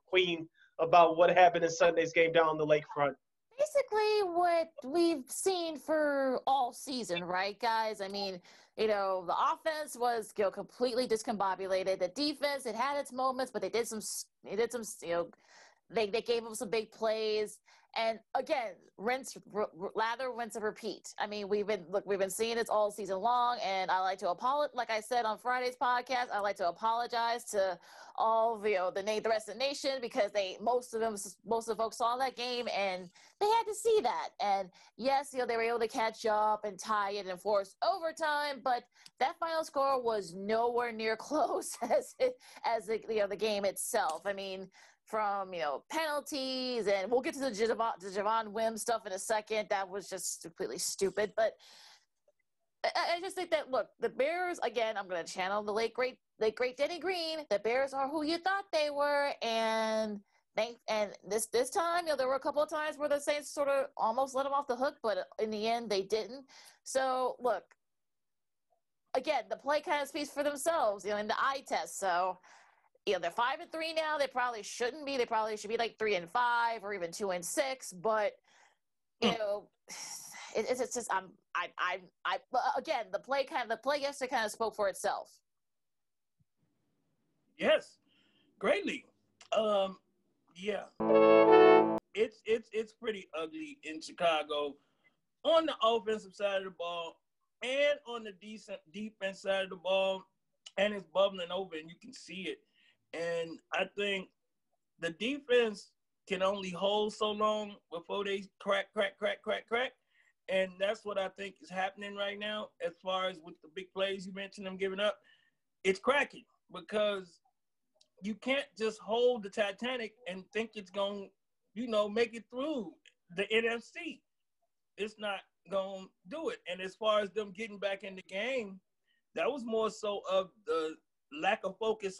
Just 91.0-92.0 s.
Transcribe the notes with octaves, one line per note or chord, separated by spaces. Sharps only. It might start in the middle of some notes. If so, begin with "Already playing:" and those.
Already playing: A2 E3 A3
A4 C#5
F#4 A4